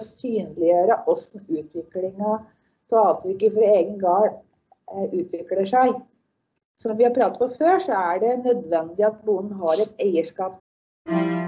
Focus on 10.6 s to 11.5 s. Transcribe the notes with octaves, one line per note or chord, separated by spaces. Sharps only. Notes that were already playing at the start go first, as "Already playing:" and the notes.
F3 G3 E4